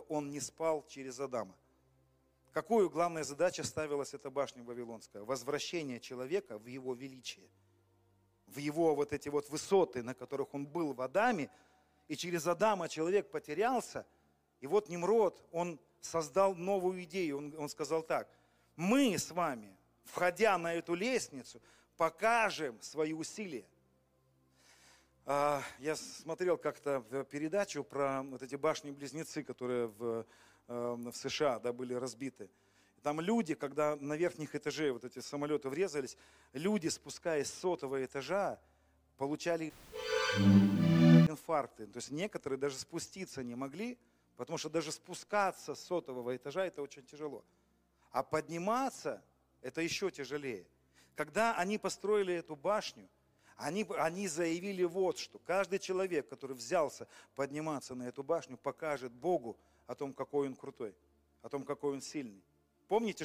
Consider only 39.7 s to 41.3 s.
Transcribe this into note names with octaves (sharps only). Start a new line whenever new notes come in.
A4 B4 C5 D6 F#6 G6
G#2 G3 D4
E3 B3 D5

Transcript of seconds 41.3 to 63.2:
инфаркты. То есть некоторые даже спуститься не могли, Потому что даже спускаться с сотового этажа это очень тяжело. А подниматься это еще тяжелее. Когда они построили эту башню, они, они заявили вот что. Каждый человек, который взялся подниматься на эту башню, покажет Богу о том, какой он крутой, о том, какой он сильный. Помните,